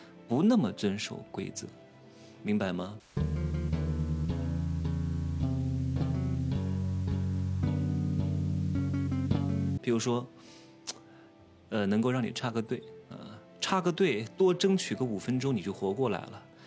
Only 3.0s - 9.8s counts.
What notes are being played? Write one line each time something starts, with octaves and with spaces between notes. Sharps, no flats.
D#2 D3 F#3
F3
F3
D#2 D3 E3
E2 C#3
E2 C#3
E2 C3
E2 C3 D#3
F#3
F#2 C#3
F#2 C#3
F#2 D3 B3
F#2 D3
F#2 C#3 C#4
C#4
C4
F#2 C#3 A#3
A3